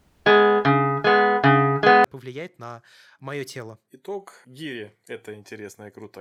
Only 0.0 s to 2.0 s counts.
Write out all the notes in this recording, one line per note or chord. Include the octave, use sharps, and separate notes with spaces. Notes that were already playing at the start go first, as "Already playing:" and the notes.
G#3 B3
C#3
G#3 B3
C#3
G#3 B3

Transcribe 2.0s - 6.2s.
повлияет на мое тело. Итог гири. Это интересно и круто.